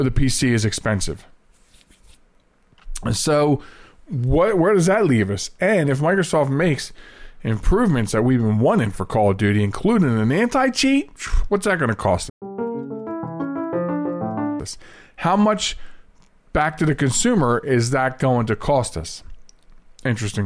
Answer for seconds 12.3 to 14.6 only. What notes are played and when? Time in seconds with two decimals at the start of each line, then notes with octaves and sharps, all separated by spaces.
12.42 G3
12.58 A#3
12.74 C#3
12.90 A3
13.07 E4
13.23 E3
13.40 C#4
13.55 E4
13.73 F3
13.89 D4
14.05 F3
14.21 A2
14.37 D4